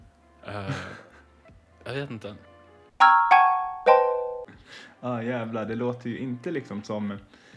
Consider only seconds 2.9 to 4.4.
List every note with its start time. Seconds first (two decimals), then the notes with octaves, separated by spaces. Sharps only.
3.00 G5 A#5 C#6 E6 F6 G#6
3.31 F#5 G5 A5 C#6 G#6 D#7
3.86 B4 C5 D#5 G5 A5 C6